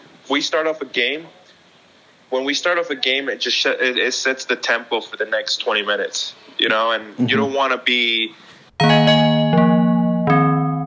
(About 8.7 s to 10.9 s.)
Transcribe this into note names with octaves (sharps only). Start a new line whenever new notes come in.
D#3 A#3 F5 A#5
D#5 G#5
D#5 G#5
F3 A#3
D#3 C4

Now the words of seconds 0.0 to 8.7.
we start off a game, when we start off a game, it just sh- it, it sets the tempo for the next twenty minutes. You know, and you mm-hmm. don't want to be,